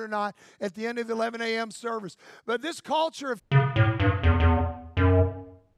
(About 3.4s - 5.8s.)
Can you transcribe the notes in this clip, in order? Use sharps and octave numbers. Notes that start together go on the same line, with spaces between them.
C#3
A2
G2
E2
E2
F#2